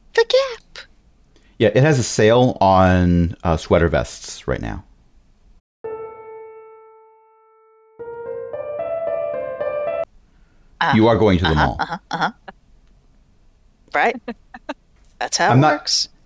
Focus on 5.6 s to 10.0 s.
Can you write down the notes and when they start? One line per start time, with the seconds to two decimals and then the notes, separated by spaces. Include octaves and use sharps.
5.84 A4
7.99 A#4
8.26 C5
8.53 D5
8.79 E5
9.07 D5
9.34 C5
9.61 D5
9.87 E5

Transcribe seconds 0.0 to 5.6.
The gap. Yeah, it has a sale on uh, sweater vests right now.